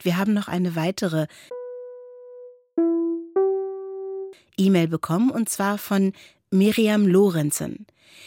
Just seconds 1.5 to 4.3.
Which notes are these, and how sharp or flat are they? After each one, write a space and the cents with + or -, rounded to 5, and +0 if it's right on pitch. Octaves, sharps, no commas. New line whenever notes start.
B4 +0
E4 +25
G4 -30